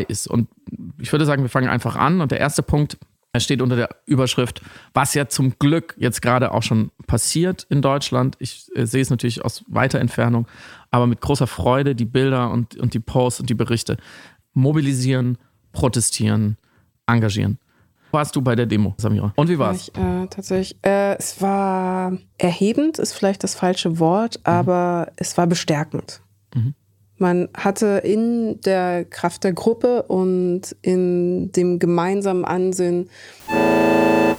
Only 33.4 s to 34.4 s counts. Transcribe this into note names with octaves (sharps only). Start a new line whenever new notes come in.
E2 A2 A5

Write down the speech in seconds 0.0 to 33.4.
ist. Und ich würde sagen, wir fangen einfach an. Und der erste Punkt steht unter der Überschrift, was ja zum Glück jetzt gerade auch schon passiert in Deutschland. Ich äh, sehe es natürlich aus weiter Entfernung, aber mit großer Freude die Bilder und, und die Posts und die Berichte. Mobilisieren, protestieren, engagieren. Warst du bei der Demo, Samira? Und wie war's? Ich, äh, tatsächlich, äh, es war erhebend, ist vielleicht das falsche Wort, mhm. aber es war bestärkend. Man hatte in der Kraft der Gruppe und in dem gemeinsamen Ansinnen